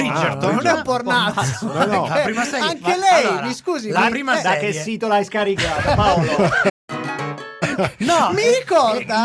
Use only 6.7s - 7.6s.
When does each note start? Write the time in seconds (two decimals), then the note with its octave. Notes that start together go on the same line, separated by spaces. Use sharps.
6.89 A#2 D#3 F#3 B3
7.04 D#3 C#4 F#4 G#5
7.19 D3 G#3 G#4 A#4 C#5
7.38 A4 C#5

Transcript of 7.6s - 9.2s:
No, Mi eh, ricorda?